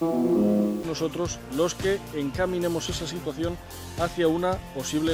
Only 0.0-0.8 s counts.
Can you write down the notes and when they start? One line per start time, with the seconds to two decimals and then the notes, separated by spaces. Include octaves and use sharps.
0.01 E3
0.12 B2
0.24 F3
0.35 G#2